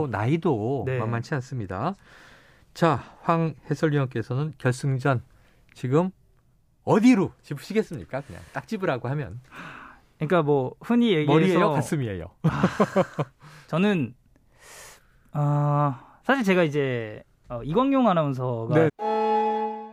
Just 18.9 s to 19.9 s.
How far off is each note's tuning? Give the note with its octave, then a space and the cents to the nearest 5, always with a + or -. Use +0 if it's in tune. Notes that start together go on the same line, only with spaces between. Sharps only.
A3 +0 G#5 +25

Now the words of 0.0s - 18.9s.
뭐 나이도 네. 만만치 않습니다. 자 황 해설위원께서는 결승전 지금 어디로 짚으시겠습니까? 그냥 딱 집으라고 하면 그러니까 뭐 흔히 얘기해서 머리예요, 가슴이에요. 저는 아 사실 제가 이제 어, 이광용 아나운서가 네네.